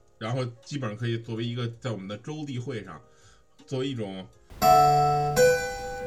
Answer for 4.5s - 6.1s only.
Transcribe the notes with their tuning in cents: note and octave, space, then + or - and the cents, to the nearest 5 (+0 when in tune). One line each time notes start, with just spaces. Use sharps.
D3 +0 E5 +0
B4 +20 G5 +20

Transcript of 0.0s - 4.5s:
然后基本上可以作为一个在我们的周例会上，作为一种